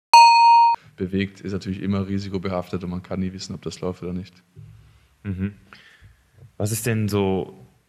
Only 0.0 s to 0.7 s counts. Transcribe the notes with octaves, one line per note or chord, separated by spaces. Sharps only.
A#5